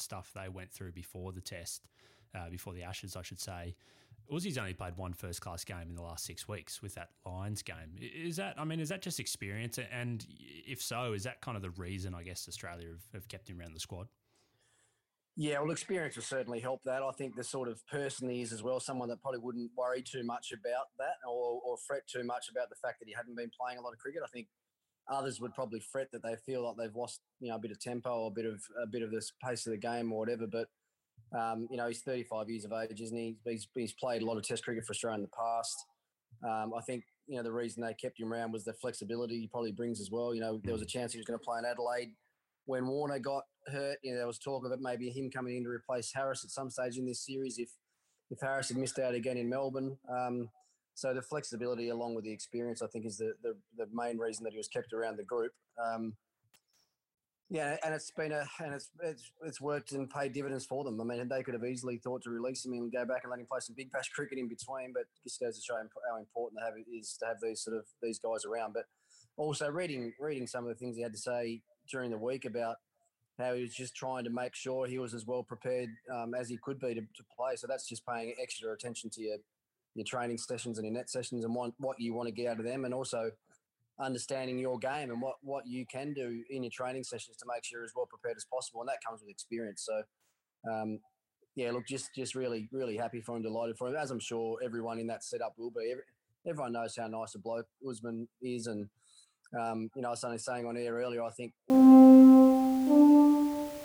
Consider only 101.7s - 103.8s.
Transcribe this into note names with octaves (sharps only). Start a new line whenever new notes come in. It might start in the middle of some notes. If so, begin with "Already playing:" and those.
Already playing: C4
D4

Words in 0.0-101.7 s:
stuff they went through before the test, uh, before the Ashes, I should say. Uzi's only played one first class game in the last six weeks with that Lions game. Is that, I mean, is that just experience? And if so, is that kind of the reason, I guess, Australia have, have kept him around the squad? Yeah, well, experience will certainly help that. I think the sort of person he is as well, someone that probably wouldn't worry too much about that or, or fret too much about the fact that he hadn't been playing a lot of cricket. I think others would probably fret that they feel like they've lost, you know, a bit of tempo or a bit of a bit of the pace of the game or whatever. But um, you know, he's 35 years of age, isn't he? He's, he's played a lot of Test cricket for Australia in the past. Um, I think you know the reason they kept him around was the flexibility he probably brings as well. You know, there was a chance he was going to play in Adelaide when Warner got hurt, you know, there was talk of it maybe him coming in to replace Harris at some stage in this series if if Harris had missed out again in Melbourne. Um, so the flexibility along with the experience, I think, is the the, the main reason that he was kept around the group. Um, yeah, and it's been a and it's it's it's worked and paid dividends for them. I mean, they could have easily thought to release him and go back and let him play some big bash cricket in between, but just goes to show how important to have it is to have these sort of these guys around. But also reading reading some of the things he had to say during the week about how he was just trying to make sure he was as well prepared um, as he could be to, to, play. So that's just paying extra attention to your your training sessions and your net sessions and what, what you want to get out of them, and also understanding your game and what what you can do in your training sessions to make sure you're as well prepared as possible. And that comes with experience. So. Um, yeah, look, just just really, really happy for him, delighted for him, as I'm sure everyone in that setup will be. Every, everyone knows how nice a bloke Usman is, and um, you know, I was only saying on air earlier, I think